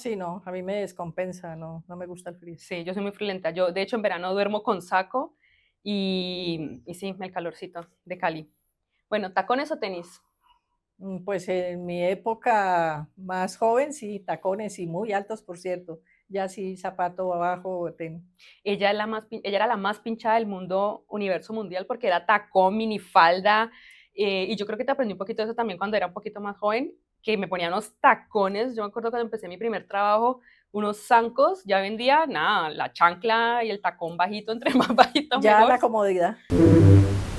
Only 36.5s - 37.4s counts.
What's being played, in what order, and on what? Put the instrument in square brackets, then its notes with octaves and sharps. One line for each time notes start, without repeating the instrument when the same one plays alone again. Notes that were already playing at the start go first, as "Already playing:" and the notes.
[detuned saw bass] F2
E3
G2
E3
G2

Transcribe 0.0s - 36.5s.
Sí, no, a mí me descompensa, no, no me gusta el frío. Sí, yo soy muy friolenta. Yo, de hecho, en verano duermo con saco y, y sí, el calorcito de Cali. Bueno, ¿tacones o tenis? Mm, pues en mi época más joven, sí, tacones y muy altos, por cierto. Ya sí, zapato abajo, tenis. Ella, la más, ella era la más pinchada del mundo, universo mundial, porque era tacón, minifalda. Eh, y yo creo que te aprendí un poquito de eso también cuando era un poquito más joven, que me ponía unos tacones. Yo me acuerdo cuando empecé mi primer trabajo, unos zancos, ya vendía, nada, la chancla y el tacón bajito, entre más bajito. Ya la comodidad.